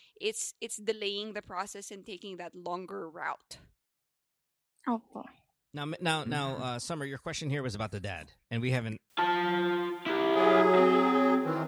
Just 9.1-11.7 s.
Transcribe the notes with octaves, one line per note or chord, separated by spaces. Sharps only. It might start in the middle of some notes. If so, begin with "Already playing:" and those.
F4 A5
E4 G4
F#3 G#4
C4
D#3 E3 C4